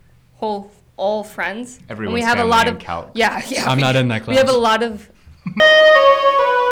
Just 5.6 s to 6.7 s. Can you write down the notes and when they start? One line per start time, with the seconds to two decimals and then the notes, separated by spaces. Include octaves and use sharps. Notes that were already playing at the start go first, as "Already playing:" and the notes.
Already playing: D#5
5.95 C#5
6.39 B4